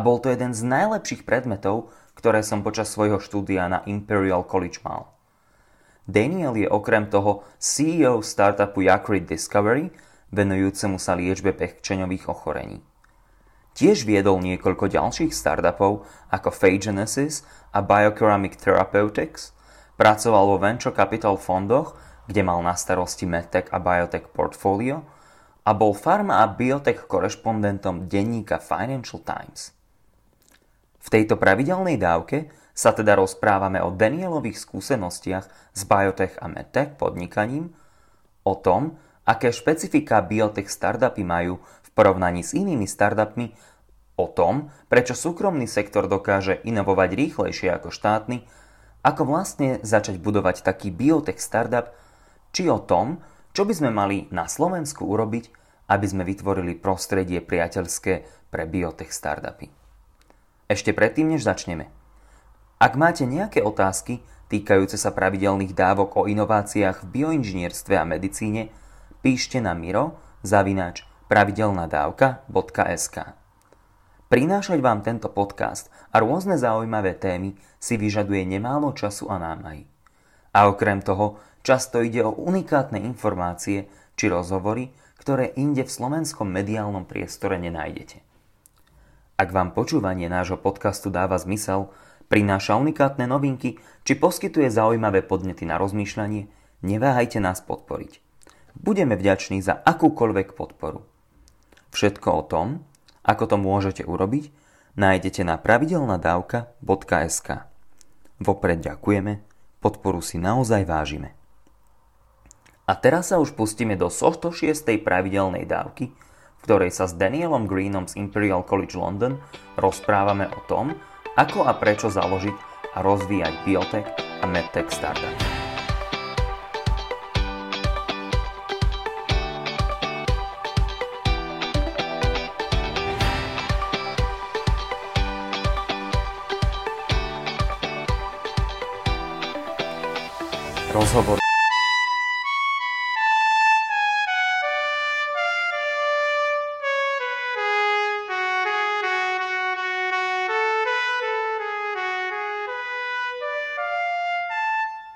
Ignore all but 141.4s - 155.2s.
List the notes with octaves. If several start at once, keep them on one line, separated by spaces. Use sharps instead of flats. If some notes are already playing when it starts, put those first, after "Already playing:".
Already playing: A5
B5
B5
C#6
B5
A5
G#5
F#5
D5
F5
D5
C#5
B4
G#4
F#4
G#4
F#4
F#4
F#4
F#4
A4
B4
A4
G#4
F#4
G#4
B4
D5
F5
A5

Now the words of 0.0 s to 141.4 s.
bol to jeden z najlepších predmetov, ktoré som počas svojho štúdia na Imperial College mal. Daniel je okrem toho CEO startupu Yakrit Discovery, venujúcemu sa liečbe pechčeňových ochorení. Tiež viedol niekoľko ďalších startupov ako Phagenesis a Bioceramic Therapeutics, pracoval vo venture capital fondoch, kde mal na starosti medtech a biotech portfólio a bol farma a biotech korešpondentom denníka Financial Times. Tejto pravidelnej dávke sa teda rozprávame o Danielových skúsenostiach s biotech a medtech podnikaním, o tom, aké špecifika biotech startupy majú v porovnaní s inými startupmi, o tom, prečo súkromný sektor dokáže inovovať rýchlejšie ako štátny, ako vlastne začať budovať taký biotech startup, či o tom, čo by sme mali na Slovensku urobiť, aby sme vytvorili prostredie priateľské pre biotech startupy. Ešte predtým, než začneme. Ak máte nejaké otázky týkajúce sa pravidelných dávok o inováciách v bioinžinierstve a medicíne, píšte na miro zavináč pravidelnadávka.sk Prinášať vám tento podcast a rôzne zaujímavé témy si vyžaduje nemálo času a námahy. A okrem toho, často ide o unikátne informácie či rozhovory, ktoré inde v slovenskom mediálnom priestore nenájdete. Ak vám počúvanie nášho podcastu dáva zmysel, prináša unikátne novinky či poskytuje zaujímavé podnety na rozmýšľanie, neváhajte nás podporiť. Budeme vďační za akúkoľvek podporu. Všetko o tom, ako to môžete urobiť, nájdete na pravidelnadavka.sk. Vopred ďakujeme, podporu si naozaj vážime. A teraz sa už pustíme do 106. pravidelnej dávky, v ktorej sa s Danielom Greenom z Imperial College London rozprávame o tom, ako a prečo založiť a rozvíjať biotech a medtech startup. Rozhovor